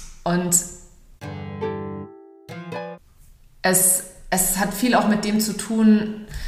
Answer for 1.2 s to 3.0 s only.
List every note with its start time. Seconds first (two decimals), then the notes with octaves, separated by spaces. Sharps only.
1.21 E2 G2 D3
1.61 E4 G4 A4
2.49 E3 F3
2.72 F3 B4 D5 G#5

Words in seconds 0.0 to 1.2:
und